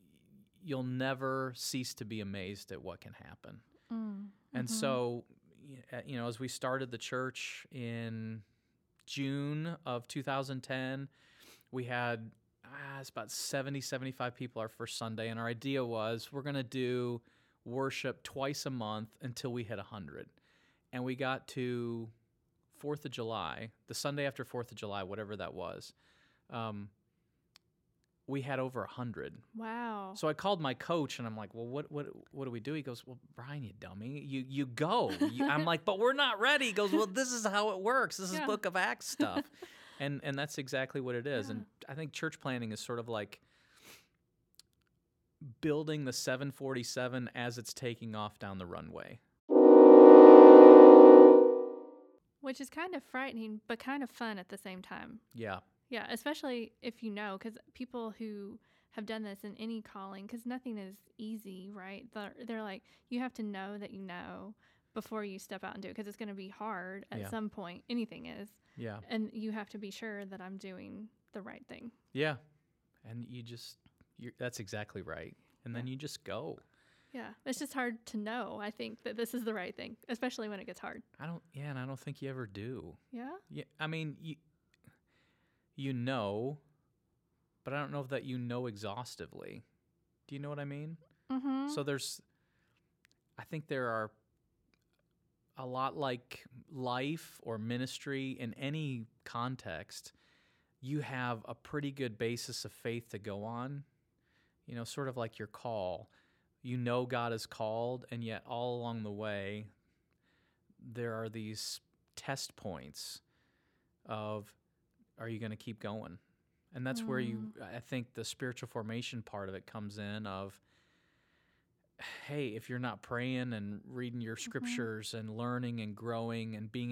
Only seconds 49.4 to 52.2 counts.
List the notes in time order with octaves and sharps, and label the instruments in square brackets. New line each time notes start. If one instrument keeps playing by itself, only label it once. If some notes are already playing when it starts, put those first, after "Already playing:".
[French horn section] C4 D4 D#4 F#4 A#4 B4